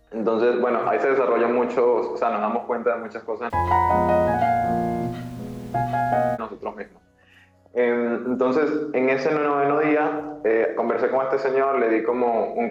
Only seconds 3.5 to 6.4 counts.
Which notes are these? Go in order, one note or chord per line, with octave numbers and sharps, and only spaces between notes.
F2 G#5 B5
B5
F#5 A#5
F3 G#3 B3 D#5 F#5
D#5 F#5
A#2 G#5
F#5
F5 G#5
F3 A#3
B2
G#3 B3
B2 F5 G#5
F5 G#5
A#3 D#5 F#5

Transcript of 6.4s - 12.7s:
nosotros mismos. Em, Entonces, en ese noveno día, eh, conversé con este señor, le di como un